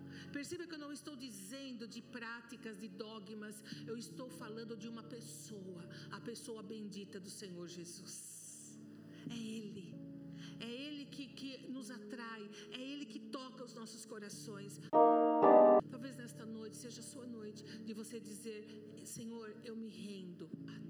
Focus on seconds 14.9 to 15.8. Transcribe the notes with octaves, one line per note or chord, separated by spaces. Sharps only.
A#3 D#4
G#3 B3 D4 G4